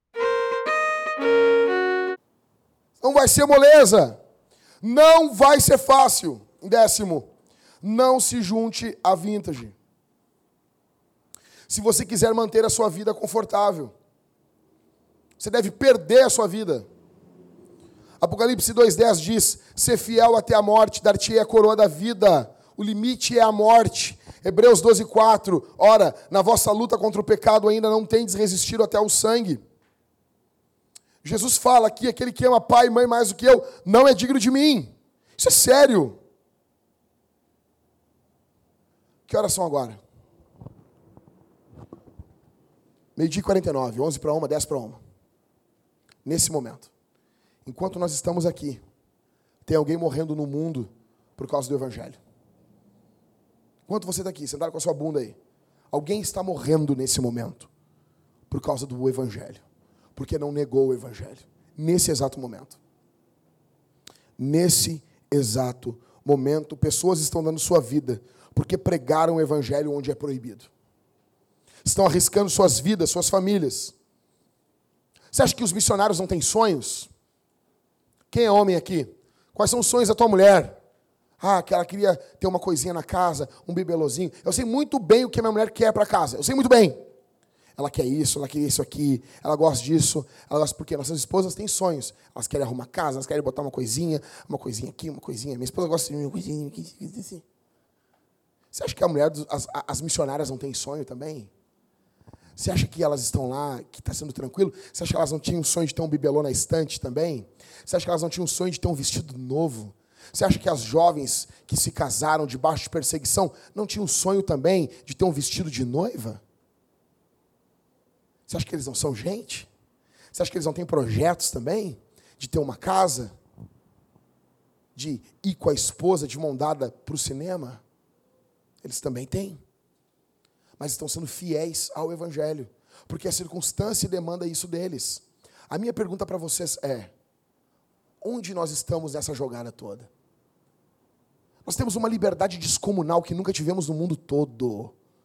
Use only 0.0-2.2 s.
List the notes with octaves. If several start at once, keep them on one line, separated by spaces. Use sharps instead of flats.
A#4 C5
D#5
C#4 A#4
F#4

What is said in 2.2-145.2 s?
Não vai ser moleza. Não vai ser fácil. Décimo, não se junte a vintage. Se você quiser manter a sua vida confortável, você deve perder a sua vida. Apocalipse 2,10 diz: Ser fiel até a morte, dar-te a coroa da vida. O limite é a morte. Hebreus 12,4: Ora, na vossa luta contra o pecado ainda não tendes resistido até o sangue. Jesus fala aqui: aquele que ama pai e mãe mais do que eu não é digno de mim. Isso é sério. Que horas são agora? Meio-dia e 49, 11 para uma, 10 para uma. Nesse momento. Enquanto nós estamos aqui, tem alguém morrendo no mundo por causa do Evangelho. Enquanto você está aqui, sentado com a sua bunda aí, alguém está morrendo nesse momento por causa do Evangelho. Porque não negou o Evangelho. Nesse exato momento. Nesse exato momento, pessoas estão dando sua vida porque pregaram o Evangelho onde é proibido estão arriscando suas vidas, suas famílias. Você acha que os missionários não têm sonhos? Quem é homem aqui? Quais são os sonhos da tua mulher? Ah, que ela queria ter uma coisinha na casa, um bibelozinho. Eu sei muito bem o que a minha mulher quer para casa. Eu sei muito bem. Ela quer isso, ela quer isso aqui, ela gosta disso, ela gosta porque nossas esposas têm sonhos. Elas querem arrumar casa, elas querem botar uma coisinha, uma coisinha aqui, uma coisinha. Minha esposa gosta de uma coisinha aqui, assim. Você acha que a mulher, as, as missionárias não têm sonho também? Você acha que elas estão lá, que está sendo tranquilo? Você acha que elas não tinham sonho de ter um bibelô na estante também? Você acha que elas não tinham sonho de ter um vestido novo? Você acha que as jovens que se casaram debaixo de perseguição não tinham o sonho também de ter um vestido de noiva? Você acha que eles não são gente? Você acha que eles não têm projetos também? De ter uma casa? De ir com a esposa de mão dada para o cinema? Eles também têm mas estão sendo fiéis ao Evangelho, porque a circunstância demanda isso deles. A minha pergunta para vocês é: onde nós estamos nessa jogada toda? Nós temos uma liberdade descomunal que nunca tivemos no mundo todo.